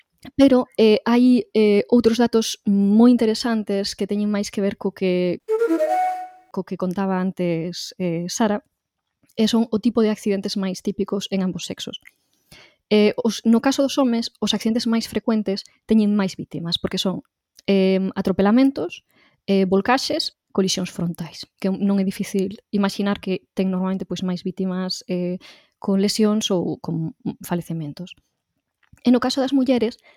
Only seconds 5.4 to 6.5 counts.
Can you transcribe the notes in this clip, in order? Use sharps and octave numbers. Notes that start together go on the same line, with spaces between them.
A4
A#4
E4
D#5
F#5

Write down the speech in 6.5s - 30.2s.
co que contaba antes eh, Sara, e son o tipo de accidentes máis típicos en ambos sexos. Eh, os, no caso dos homes, os accidentes máis frecuentes teñen máis vítimas, porque son eh, atropelamentos, eh, volcaxes, colisións frontais, que non é difícil imaginar que ten normalmente pois máis vítimas eh, con lesións ou con falecementos. E no caso das mulleres,